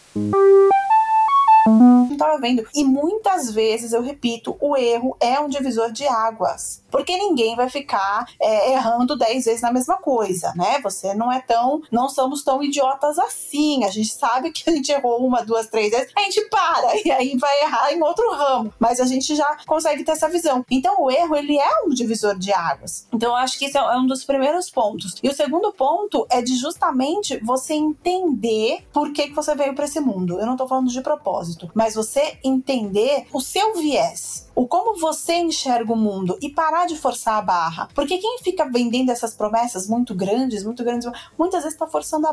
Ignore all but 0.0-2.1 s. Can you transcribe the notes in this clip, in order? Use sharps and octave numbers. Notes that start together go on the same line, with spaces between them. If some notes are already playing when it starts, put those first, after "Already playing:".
G#2
G4
G5
A5
C#6
A5
A3
B3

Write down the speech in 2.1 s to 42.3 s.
não estava vendo. E muitas vezes, eu repito, o erro é um divisor de águas. Porque ninguém vai ficar é, errando 10 vezes na mesma coisa, né? Você não é tão. Não somos tão idiotas assim. A gente sabe que a gente errou uma, duas, três vezes, a gente para e aí vai errar em outro ramo. Mas a gente já consegue ter essa visão. Então o erro, ele é um divisor de águas. Então eu acho que esse é um dos primeiros pontos. E o segundo ponto é de justamente você entender por que, que você veio para esse mundo. Eu não tô falando de propósito, mas você entender o seu viés o como você enxerga o mundo e parar de forçar a barra. Porque quem fica vendendo essas promessas muito grandes, muito grandes, muitas vezes tá forçando a